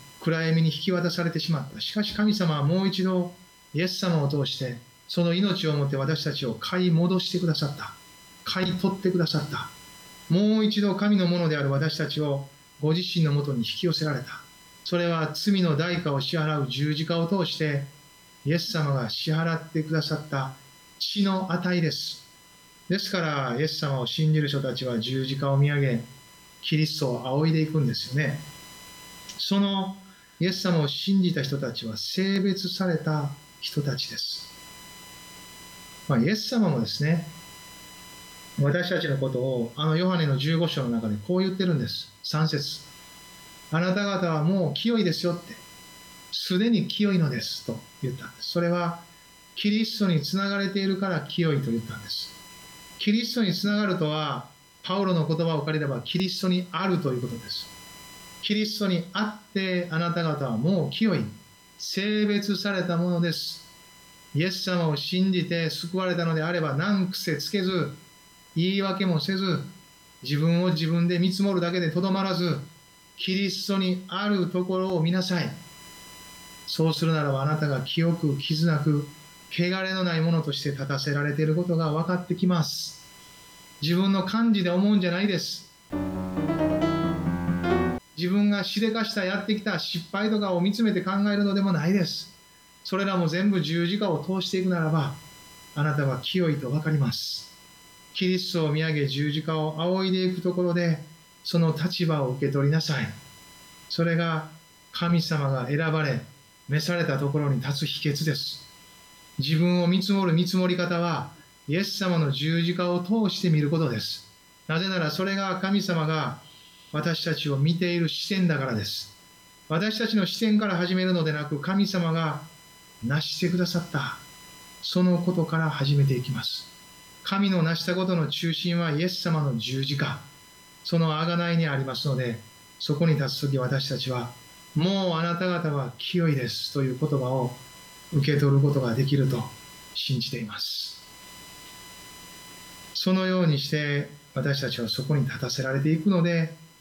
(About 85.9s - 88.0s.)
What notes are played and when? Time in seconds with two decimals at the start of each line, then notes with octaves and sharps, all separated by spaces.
85.92 F#2 D4
86.15 F#2
86.37 D#3 D4
86.48 E4
86.59 F#2 D#4
86.70 D#4
86.81 D#3 E4
87.03 F2
87.26 F2
87.48 F2
87.64 F4
87.70 E2 F#4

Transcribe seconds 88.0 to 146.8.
自分がしでかしたやってきた失敗とかを見つめて考えるのでもないです。それらも全部十字架を通していくならば、あなたは清いと分かります。キリストを見上げ十字架を仰いでいくところで、その立場を受け取りなさい。それが神様が選ばれ、召されたところに立つ秘訣です。自分を見積もる見積もり方は、イエス様の十字架を通して見ることです。なぜならそれが神様が私たちを見ている視点だからです。私たちの視点から始めるのでなく、神様が成してくださった、そのことから始めていきます。神の成したことの中心はイエス様の十字架、その贖いにありますので、そこに立つとき私たちは、もうあなた方は清いですという言葉を受け取ることができると信じています。そのようにして私たちはそこに立たせられていくので、